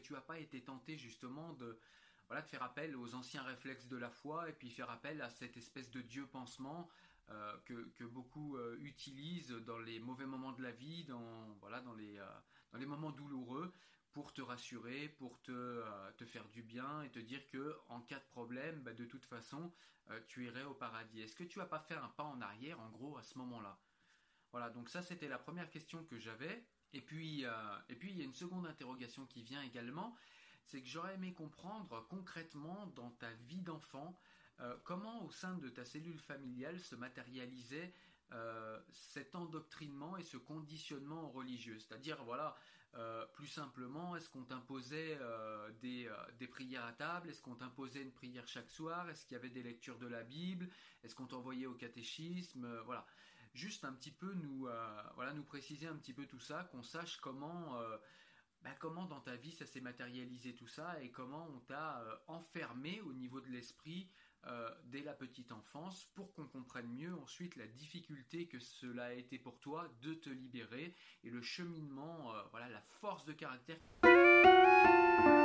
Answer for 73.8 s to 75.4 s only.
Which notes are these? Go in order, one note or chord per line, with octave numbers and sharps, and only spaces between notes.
F4 B4
C#5
D5
F#4 F#5
G#5
F4 A5
F4
D4